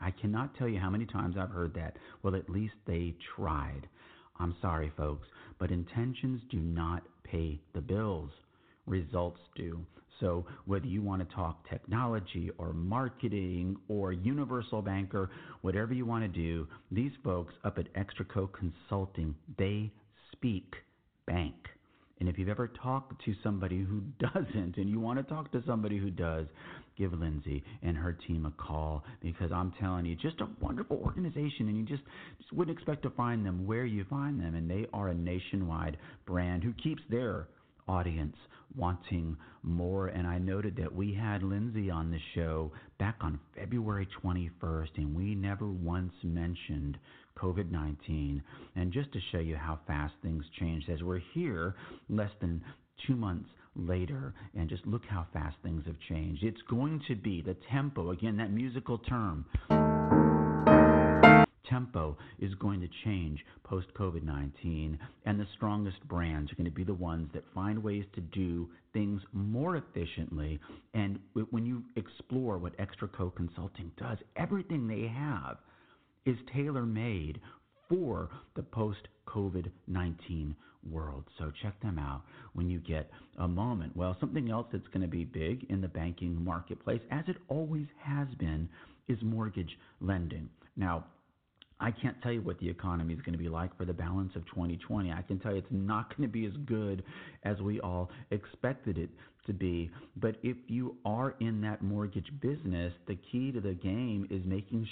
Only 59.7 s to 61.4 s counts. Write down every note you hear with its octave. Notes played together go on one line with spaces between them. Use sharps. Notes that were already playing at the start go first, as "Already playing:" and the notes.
Already playing: D#2 D#3 A3 D#5
D#2 D#3 A3
D#2 D#3 A3 D#5
D#3 A3 F5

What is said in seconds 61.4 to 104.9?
tempo is going to change post COVID 19, and the strongest brands are going to be the ones that find ways to do things more efficiently. And when you explore what Extraco Consulting does, everything they have is tailor made for the post COVID 19 world. So check them out when you get a moment. Well, something else that's going to be big in the banking marketplace, as it always has been, is mortgage lending. Now, I can't tell you what the economy is going to be like for the balance of 2020. I can tell you it's not going to be as good as we all expected it to be. But if you are in that mortgage business, the key to the game is making